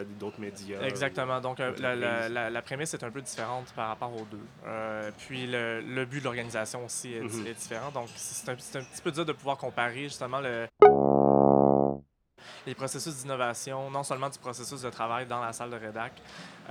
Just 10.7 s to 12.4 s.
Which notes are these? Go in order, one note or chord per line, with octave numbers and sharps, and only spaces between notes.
C#2 G#4 F#5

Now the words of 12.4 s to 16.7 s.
les processus d'innovation, non seulement du processus de travail dans la salle de rédac,